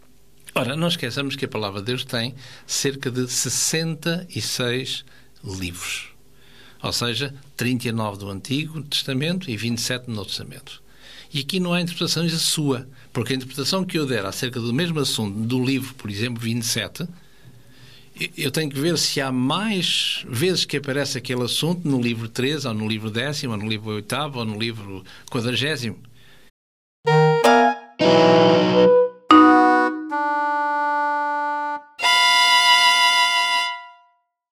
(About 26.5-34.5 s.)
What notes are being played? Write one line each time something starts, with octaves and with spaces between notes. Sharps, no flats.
D#3 A#4
B3 A#4 D5 E5 F5 G#5
E3 F#3 D#4
B4
B3 D#4 F#4
D4
F5 B5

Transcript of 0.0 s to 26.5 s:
Ora, não esqueçamos que a palavra de Deus tem cerca de 66 livros. Ou seja, 39 do Antigo Testamento e 27 do Novo Testamento. E aqui não há interpretações a sua, porque a interpretação que eu der acerca do mesmo assunto do livro, por exemplo, 27, eu tenho que ver se há mais vezes que aparece aquele assunto no livro 13, ou no livro décimo, ou no livro oitavo, ou no livro quadragésimo.